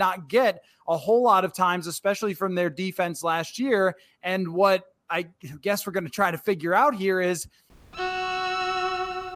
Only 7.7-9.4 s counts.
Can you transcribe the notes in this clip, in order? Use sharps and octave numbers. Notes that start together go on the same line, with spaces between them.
F#4 E6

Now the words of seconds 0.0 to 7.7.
not get a whole lot of times, especially from their defense last year. And what I guess we're going to try to figure out here is